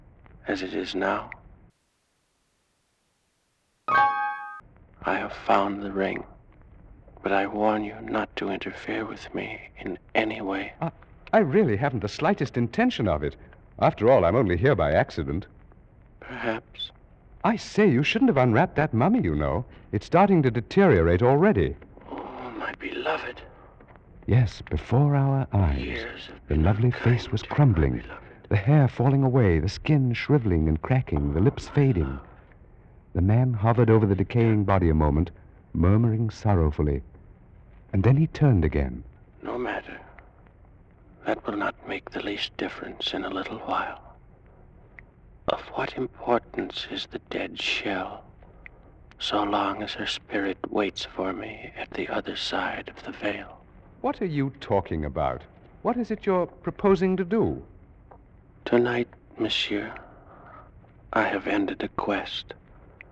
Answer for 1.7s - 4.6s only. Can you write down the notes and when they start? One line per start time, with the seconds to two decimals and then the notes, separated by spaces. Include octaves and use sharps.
3.88 D#6
3.91 C#6
3.94 G6
3.98 G#5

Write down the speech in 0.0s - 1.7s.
As it is now,